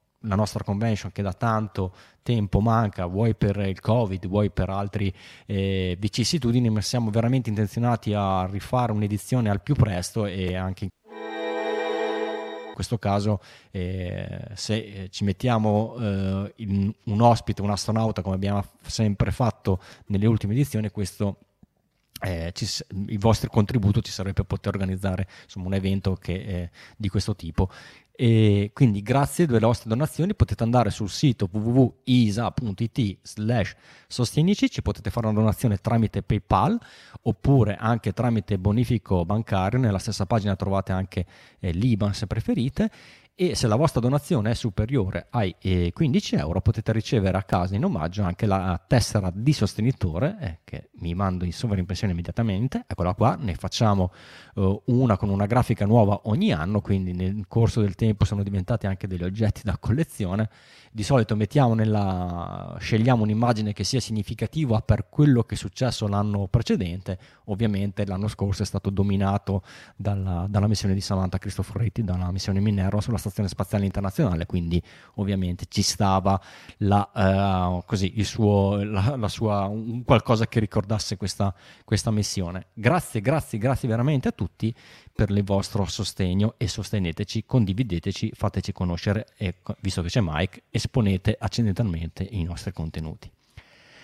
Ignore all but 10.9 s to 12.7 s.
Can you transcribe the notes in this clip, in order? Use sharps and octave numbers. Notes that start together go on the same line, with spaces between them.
A3 E4 G#4 B4 G5 A#6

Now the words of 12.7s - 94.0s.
questo caso eh, se eh, ci mettiamo eh, un ospite, un astronauta come abbiamo sempre fatto nelle ultime edizioni, questo eh, ci, il vostro contributo ci sarebbe per poter organizzare insomma, un evento che, eh, di questo tipo. E quindi grazie alle vostre donazioni potete andare sul sito www.isa.it slash sostienici, ci potete fare una donazione tramite PayPal oppure anche tramite bonifico bancario, nella stessa pagina trovate anche eh, l'IBAN se preferite e se la vostra donazione è superiore ai 15 eh, euro potete ricevere a casa in omaggio anche la tessera di sostenitore eh, che mi mando in sovraimpressione immediatamente, eccola qua, ne facciamo uh, una con una grafica nuova ogni anno, quindi nel corso del tempo sono diventati anche degli oggetti da collezione di solito mettiamo nella, scegliamo un'immagine che sia significativa per quello che è successo l'anno precedente. Ovviamente l'anno scorso è stato dominato dalla, dalla missione di Samantha Cristoforetti, dalla missione Minerva sulla Stazione Spaziale Internazionale, quindi ovviamente ci stava la, uh, così, il suo, la, la sua, un qualcosa che ricordasse questa, questa missione. Grazie, grazie, grazie veramente a tutti per il vostro sostegno e sosteneteci, condivideteci, fateci conoscere e visto che c'è Mike, esponete accidentalmente i nostri contenuti.